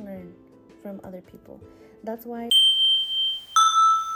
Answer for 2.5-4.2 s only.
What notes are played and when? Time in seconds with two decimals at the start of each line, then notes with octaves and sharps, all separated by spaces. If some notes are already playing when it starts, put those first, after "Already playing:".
2.51 G7
3.56 E6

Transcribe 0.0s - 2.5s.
learn from other people. That's why